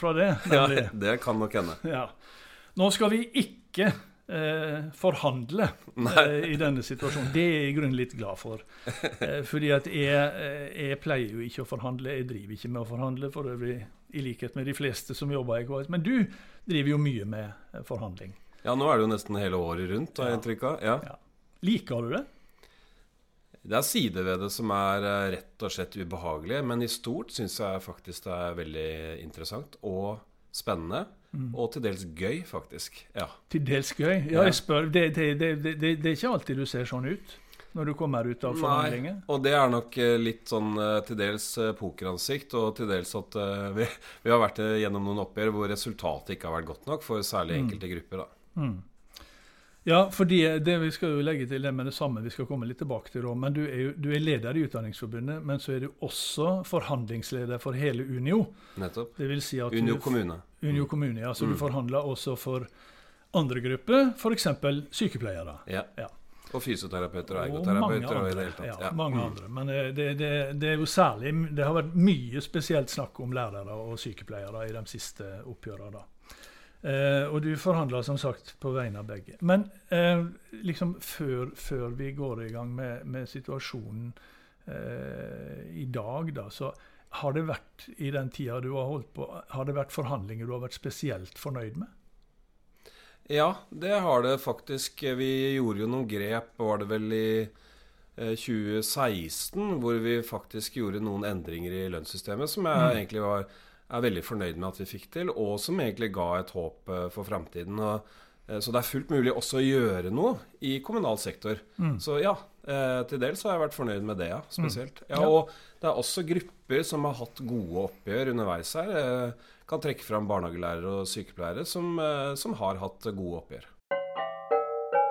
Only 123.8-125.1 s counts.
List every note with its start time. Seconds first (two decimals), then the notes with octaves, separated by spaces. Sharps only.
123.91 C#5 F#5 C6
124.16 E5 F5 G5 C6 D6
124.51 A#4 D5 F#5 G5
124.92 B4 C#5 G#5